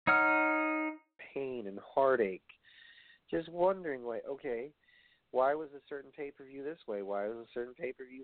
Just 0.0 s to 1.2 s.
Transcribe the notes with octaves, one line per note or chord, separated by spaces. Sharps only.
D#4 C#5 F#5 F6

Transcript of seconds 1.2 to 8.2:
pain and heartache, just wondering, like, okay, why was a certain pay per view this way? Why was a certain pay per view